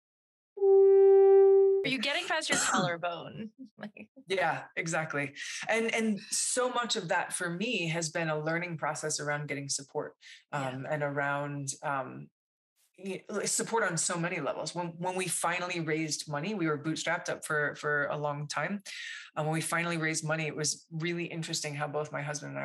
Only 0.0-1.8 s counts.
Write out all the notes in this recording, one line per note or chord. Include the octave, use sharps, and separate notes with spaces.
G4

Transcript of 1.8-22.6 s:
are you getting past your collarbone yeah exactly and and so much of that for me has been a learning process around getting support um, yeah. and around um, support on so many levels. When when we finally raised money, we were bootstrapped up for for a long time. And when we finally raised money, it was really interesting how both my husband and